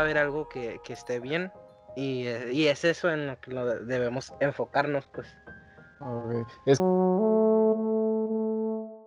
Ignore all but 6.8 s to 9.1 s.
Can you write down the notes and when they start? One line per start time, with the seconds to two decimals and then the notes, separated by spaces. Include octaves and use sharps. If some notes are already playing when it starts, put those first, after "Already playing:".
Already playing: F#3
7.19 A3
7.74 A3
8.29 A3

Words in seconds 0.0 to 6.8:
haber algo que, que esté bien y, y es eso en lo que debemos enfocarnos, pues. Es